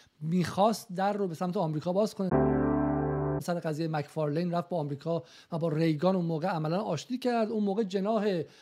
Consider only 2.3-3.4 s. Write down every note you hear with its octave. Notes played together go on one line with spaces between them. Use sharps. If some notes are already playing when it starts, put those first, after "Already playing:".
D2 D3 C4 G4 E5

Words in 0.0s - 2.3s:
می‌خواست در رو به سمت آمریکا باز کنه.